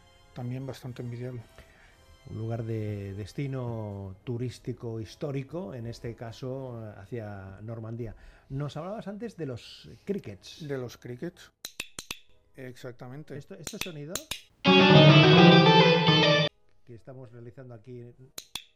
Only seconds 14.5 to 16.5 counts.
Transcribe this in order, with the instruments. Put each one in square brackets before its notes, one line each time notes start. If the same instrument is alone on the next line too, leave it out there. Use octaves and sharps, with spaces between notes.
[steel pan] F#3 [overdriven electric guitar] C#4
[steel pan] F#3 [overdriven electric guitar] D4
[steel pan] D#3
[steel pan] D3 [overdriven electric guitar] D#4
[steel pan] D#3 [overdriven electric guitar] E4
[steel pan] D#3 [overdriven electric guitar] F#4
[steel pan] F3
[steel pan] E3 [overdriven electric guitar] G4
[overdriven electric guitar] G4
A4
B4
[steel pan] D#3 [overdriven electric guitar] A4
[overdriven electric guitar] D5